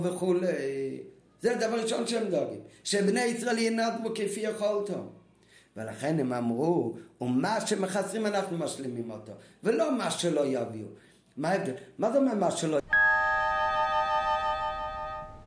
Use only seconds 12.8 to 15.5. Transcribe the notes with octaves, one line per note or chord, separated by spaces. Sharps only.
D#5 G5 A5 G#6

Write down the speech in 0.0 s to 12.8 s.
וכולי. זה הדבר הראשון שהם דואגים, שבני ישראל ינדבו כפי יכולתו. ולכן הם אמרו, ומה שמחסרים אנחנו משלימים אותו, ולא מה שלא יביאו. מה ההבדל? מה זה אומר מה שלא